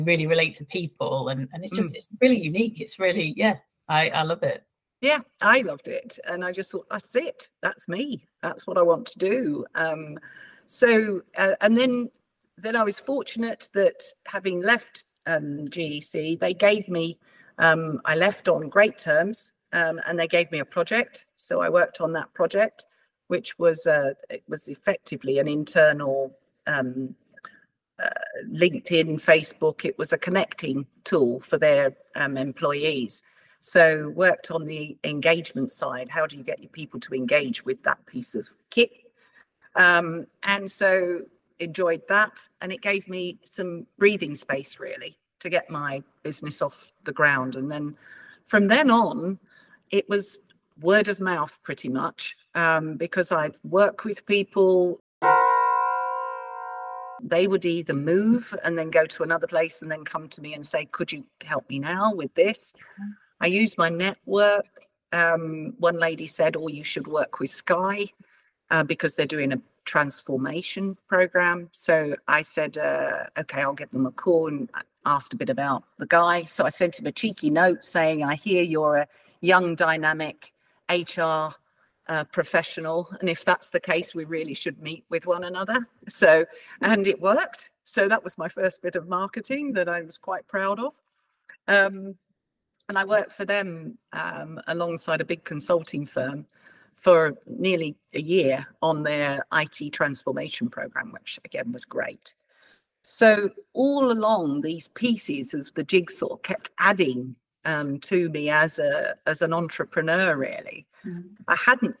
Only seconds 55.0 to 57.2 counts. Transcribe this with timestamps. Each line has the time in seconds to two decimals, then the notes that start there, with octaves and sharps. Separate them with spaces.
55.22 A#4 C5 F#5 B5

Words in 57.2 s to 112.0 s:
They would either move and then go to another place and then come to me and say, Could you help me now with this? Mm-hmm. I use my network. Um, one lady said, Oh, you should work with Sky uh, because they're doing a transformation program. So I said, uh, Okay, I'll give them a call and asked a bit about the guy. So I sent him a cheeky note saying, I hear you're a young, dynamic HR uh, professional. And if that's the case, we really should meet with one another. So, and it worked. So that was my first bit of marketing that I was quite proud of. Um, and I worked for them um, alongside a big consulting firm for nearly a year on their IT transformation program, which again was great. So all along, these pieces of the jigsaw kept adding um, to me as a as an entrepreneur. Really, mm. I hadn't